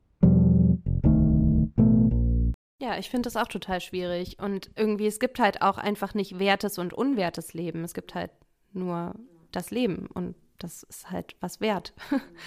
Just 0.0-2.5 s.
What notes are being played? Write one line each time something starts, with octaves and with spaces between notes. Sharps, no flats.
E2 B2 F3 G3
F1
D1 C2 D#3 A3
A1 B2 A3
A#1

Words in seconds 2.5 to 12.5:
Ja, ich finde das auch total schwierig. Und irgendwie, es gibt halt auch einfach nicht wertes und unwertes Leben. Es gibt halt nur das Leben und das ist halt was wert.